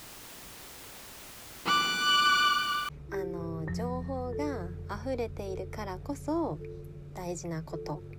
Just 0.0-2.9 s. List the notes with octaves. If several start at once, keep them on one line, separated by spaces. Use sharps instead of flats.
D6 F#6